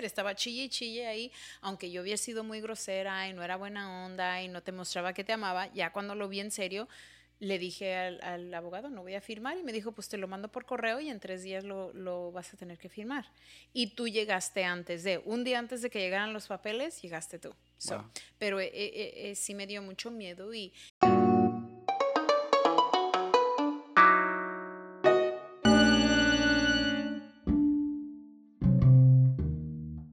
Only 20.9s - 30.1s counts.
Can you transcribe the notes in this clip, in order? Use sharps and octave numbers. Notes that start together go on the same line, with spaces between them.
G2 A#2 F#4
G5
C#5
D#4
D5
C#5
E3
B5
F#4
F#3
B4
D4
F#3 D#4 E4 D6
F#4 D#5
A#1 A3 C#4 D4 F#6
A3 D4
C3 F#3
C3
D#2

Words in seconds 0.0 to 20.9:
Estaba chille y chille ahí, aunque yo había sido muy grosera y no era buena onda y no te mostraba que te amaba. Ya cuando lo vi en serio, le dije al, abogado, no voy a firmar. Y me dijo, pues te lo mando por correo y en tres días lo, lo vas a tener que firmar. Y tú llegaste antes de, un día antes de que llegaran los papeles, llegaste tú. So, Wow. Pero eh, eh, eh, sí me dio mucho miedo y,